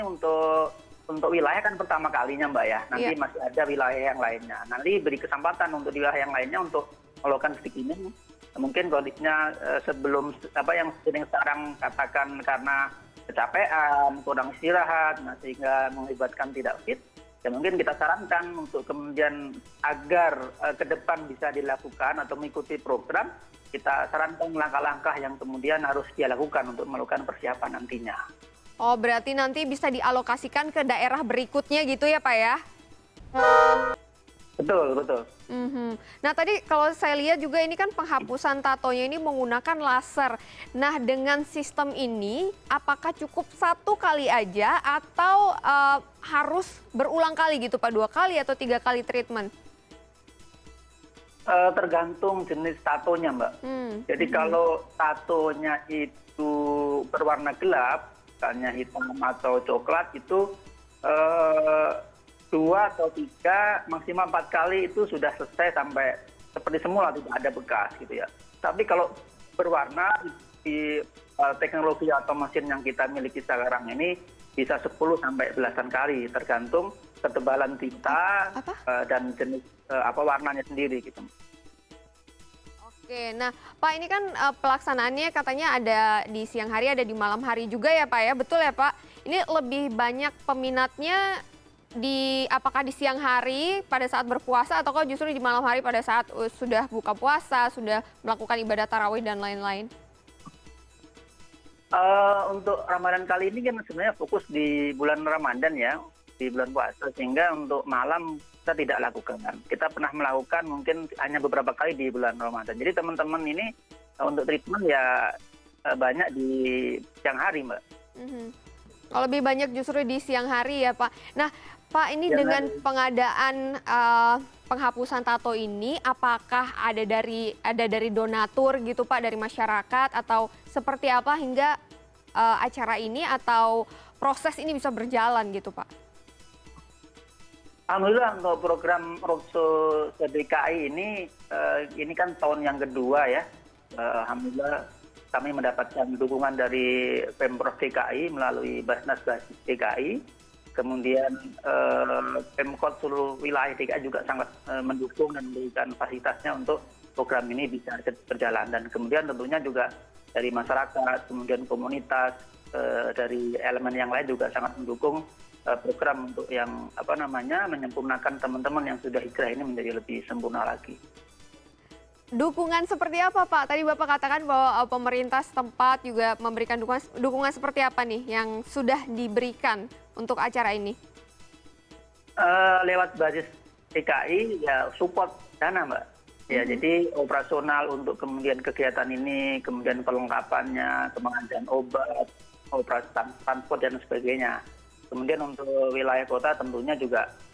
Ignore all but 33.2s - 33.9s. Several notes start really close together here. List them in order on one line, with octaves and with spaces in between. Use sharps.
C4 B4 D#5 A#4